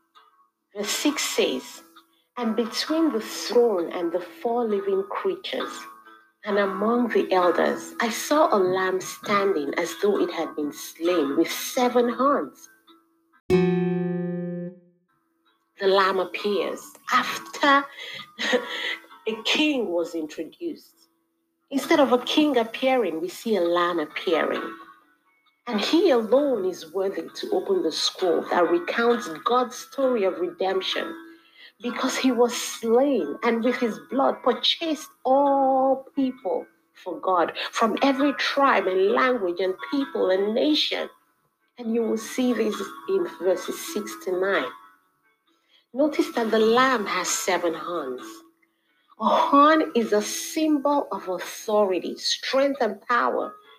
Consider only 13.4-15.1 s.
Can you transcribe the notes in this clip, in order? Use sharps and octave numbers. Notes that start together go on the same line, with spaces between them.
F3 F#4